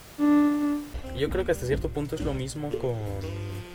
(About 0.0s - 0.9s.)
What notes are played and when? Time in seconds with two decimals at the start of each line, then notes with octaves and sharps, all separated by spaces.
0.20 D4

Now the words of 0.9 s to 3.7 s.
Y yo creo que hasta cierto punto es lo mismo con